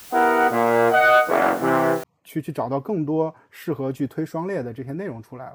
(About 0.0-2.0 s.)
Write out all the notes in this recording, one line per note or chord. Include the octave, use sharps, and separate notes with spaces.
B3 E4 G4 A#4 F#5
A#2
D#5 F#5
F#1 E2
C3 E3